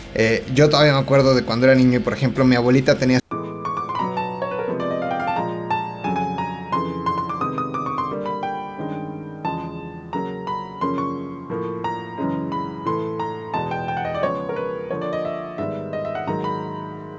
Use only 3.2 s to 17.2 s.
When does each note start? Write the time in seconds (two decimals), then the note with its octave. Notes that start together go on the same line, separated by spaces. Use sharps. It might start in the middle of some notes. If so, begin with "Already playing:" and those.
3.31 A2 E3 G#3 B3 D6
3.65 C#6
3.77 D6
3.89 C6
3.95 B5
3.99 B2 F#3 B3 A#5
4.17 A5
4.42 C#5
4.51 B4
4.59 A#4
4.68 C3 F3 G#3 B3
4.80 D5
4.91 D#5
5.02 F5
5.11 G5
5.20 F5
5.27 A5
5.36 A#2 F3 G#3 A#5
5.71 A5
6.04 F2 C#3 F#3 G#5
6.16 G#5
6.38 A#5
6.72 F2 C#3 E3 C6
7.06 C6
7.18 C6
7.29 D6
7.41 C3 D#3 G#3 B3 D#6
7.58 D#6
7.74 D6
7.86 C#6
7.98 C6
8.09 D3 G3 A#3
8.26 B5
8.43 G5
8.77 G2 D#3 G#3 C#4
9.45 E2 C#3 F3 G#3 A5
10.13 C#3 F#3 A#3 C#4 A#5
10.47 B5
10.81 F#2 C#3 F3 A#3 C#4 C6
10.98 C#6
11.50 A2 F3 A#3
11.84 A#5
12.18 F#2 C#3 E3 G#3 C#4
12.52 B5
12.85 A2 E3 A3 C6
13.20 A#5
13.54 E2 B2 G#3 A5
13.71 G5
13.88 G5
13.97 F#5
14.05 D#5
14.14 D5
14.22 C#3 F3 G#3 B3 C#5
14.49 A#4
14.56 B4
14.90 D3 F3 A#3 C#5
15.02 D5
15.13 D#5
15.25 E5
15.58 G#2 D#3 G3 B3 E5
15.93 D#5
16.05 E5
16.15 F#5
16.27 G#2 D#3 F#3 A#3 A#5
16.44 B5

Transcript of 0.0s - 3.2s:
eh, yo todavía me acuerdo de cuando era niño y, por ejemplo, mi abuelita tenía